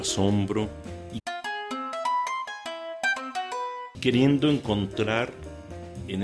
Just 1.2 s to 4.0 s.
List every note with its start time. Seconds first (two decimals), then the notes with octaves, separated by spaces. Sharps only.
1.27 F4
1.44 G#4
1.71 C4
1.93 E5
2.05 B5
2.27 C6
2.47 G#5
2.66 E4
3.03 G5
3.16 C4
3.35 F#4
3.52 B4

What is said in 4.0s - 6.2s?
queriendo encontrar en